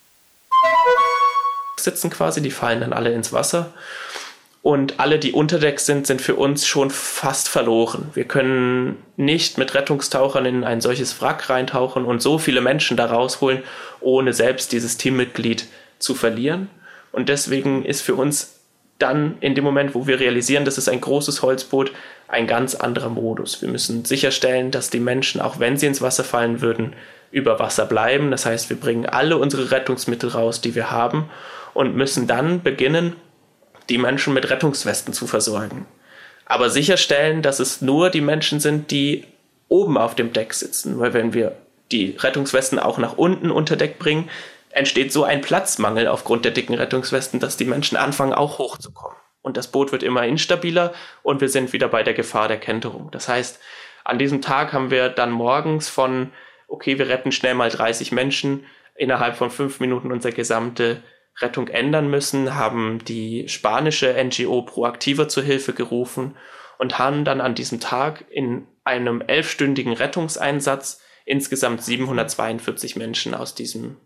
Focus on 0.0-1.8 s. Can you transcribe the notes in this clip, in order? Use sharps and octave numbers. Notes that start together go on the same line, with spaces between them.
C6
E5
B5
B4
C#6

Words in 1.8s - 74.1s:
sitzen quasi, die fallen dann alle ins Wasser. Und alle, die unter Deck sind, sind für uns schon fast verloren. Wir können nicht mit Rettungstauchern in ein solches Wrack reintauchen und so viele Menschen da rausholen, ohne selbst dieses Teammitglied zu verlieren. Und deswegen ist für uns dann in dem Moment, wo wir realisieren, das ist ein großes Holzboot, ein ganz anderer Modus. Wir müssen sicherstellen, dass die Menschen, auch wenn sie ins Wasser fallen würden, über Wasser bleiben. Das heißt, wir bringen alle unsere Rettungsmittel raus, die wir haben und müssen dann beginnen, die Menschen mit Rettungswesten zu versorgen. Aber sicherstellen, dass es nur die Menschen sind, die oben auf dem Deck sitzen. Weil wenn wir die Rettungswesten auch nach unten unter Deck bringen, entsteht so ein Platzmangel aufgrund der dicken Rettungswesten, dass die Menschen anfangen, auch hochzukommen. Und das Boot wird immer instabiler und wir sind wieder bei der Gefahr der Kenterung. Das heißt, an diesem Tag haben wir dann morgens von, okay, wir retten schnell mal 30 Menschen, innerhalb von fünf Minuten unsere gesamte Rettung ändern müssen, haben die spanische NGO Proaktiva zur Hilfe gerufen und haben dann an diesem Tag in einem elfstündigen Rettungseinsatz insgesamt 742 Menschen aus diesem